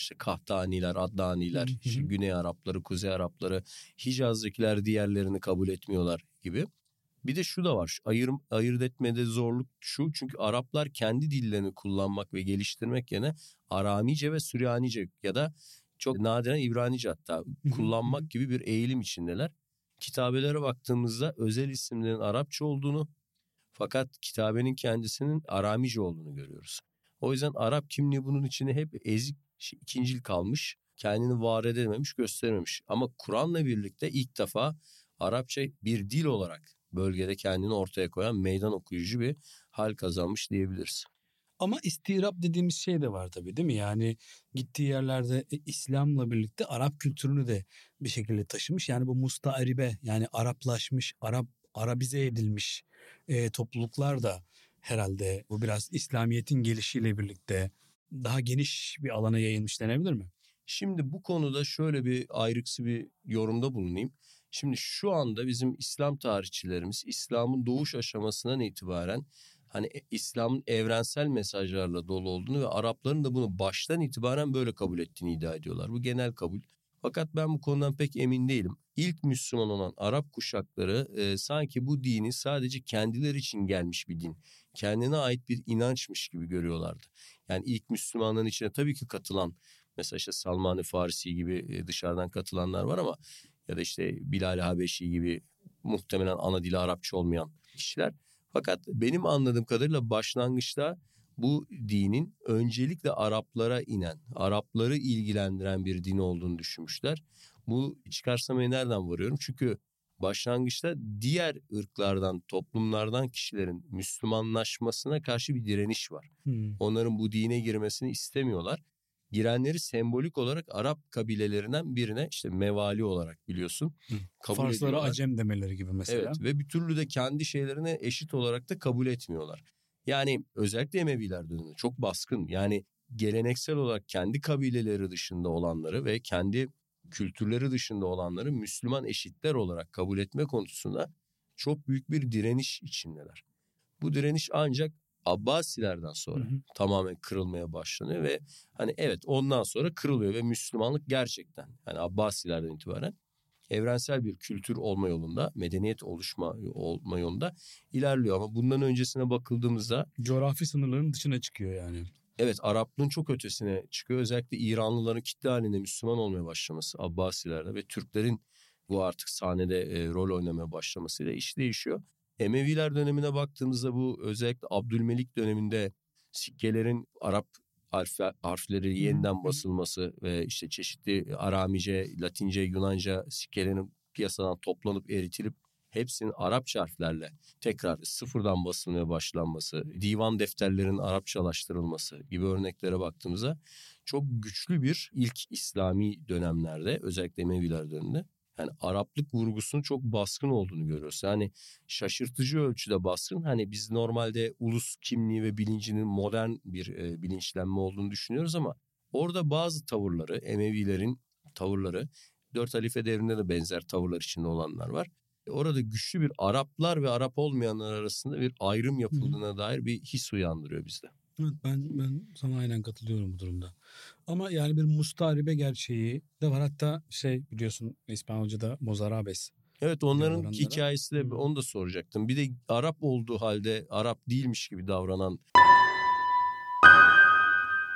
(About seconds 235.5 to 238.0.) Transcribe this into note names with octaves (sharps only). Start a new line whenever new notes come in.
B5 A6
D#6 F#6 G6